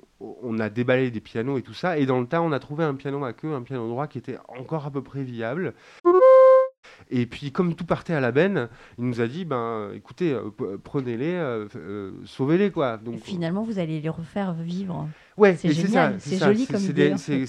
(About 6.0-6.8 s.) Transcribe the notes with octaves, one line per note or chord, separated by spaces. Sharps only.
F4
F#4
C5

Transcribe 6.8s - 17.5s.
Et puis, comme tout partait à la benne, il nous a dit, ben, écoutez, euh, p- prenez-les, euh, euh, sauvez-les, quoi. Donc, Finalement, vous allez les refaire vivre. Ouais, C'est génial, c'est joli comme idée, en